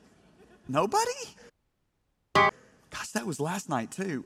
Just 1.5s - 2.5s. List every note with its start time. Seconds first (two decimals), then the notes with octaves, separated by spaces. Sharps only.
2.35 G#3 G4 C#6 D6 C#7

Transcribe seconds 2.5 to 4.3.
Gosh, that was last night too.